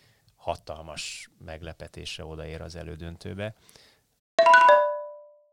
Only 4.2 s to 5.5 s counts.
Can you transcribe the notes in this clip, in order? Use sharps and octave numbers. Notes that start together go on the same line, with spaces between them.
E5
B5
F#6
B5
D5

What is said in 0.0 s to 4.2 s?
hatalmas meglepetésre odaér az elődöntőbe.